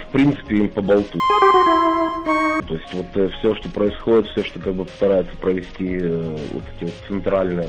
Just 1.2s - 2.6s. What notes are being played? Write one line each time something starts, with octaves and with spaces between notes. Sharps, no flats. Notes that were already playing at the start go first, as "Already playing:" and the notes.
Already playing: C6
G#4
G4
F#4
E4
D#4 C#6